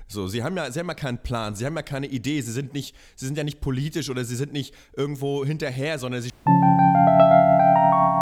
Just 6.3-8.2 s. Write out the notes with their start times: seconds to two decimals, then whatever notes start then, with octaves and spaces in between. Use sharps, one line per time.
6.46 C#3 F3 C#4 A5
6.63 G5
6.79 G5
6.95 F5
7.07 E5
7.20 E5
7.31 F5
7.59 G5
7.76 A#5
7.92 C#6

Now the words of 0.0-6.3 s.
So, sie haben ja, sie haben ja keinen Plan, sie haben ja keine Idee, sie sind nicht, sie sind ja nicht politisch oder sie sind nicht irgendwo hinterher, sondern sie